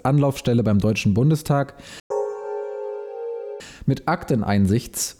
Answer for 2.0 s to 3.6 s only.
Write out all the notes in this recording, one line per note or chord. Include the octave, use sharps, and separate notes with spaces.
G#4 A#4 C5 C#5 G5 A5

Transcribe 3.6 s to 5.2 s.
mit Akteneinsichts-